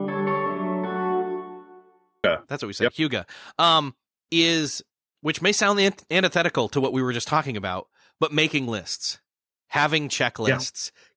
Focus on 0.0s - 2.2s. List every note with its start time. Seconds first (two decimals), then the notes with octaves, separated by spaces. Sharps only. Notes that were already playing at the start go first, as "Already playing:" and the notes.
Already playing: D3 G3 D4
0.08 A4 C#5
0.27 A4 C#5
0.46 F#3 A3 D4
0.84 F#4 A4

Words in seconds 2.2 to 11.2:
Huga. That's what we said. Yep. Huga, um, is, which may sound antithetical to what we were just talking about, but making lists, having checklists, yeah.